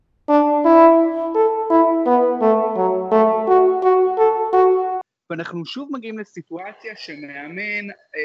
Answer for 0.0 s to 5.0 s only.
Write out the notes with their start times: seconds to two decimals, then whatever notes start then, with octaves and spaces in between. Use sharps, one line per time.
0.29 D4
0.65 E4
1.35 A4
1.70 E4
2.06 B3
2.41 A3
2.76 F#3
3.12 A3
3.48 F#4
3.83 F#4
4.18 A4
4.53 F#4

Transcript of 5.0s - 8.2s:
ואנחנו שוב מגיעים לסיטואציה שמאמן uh,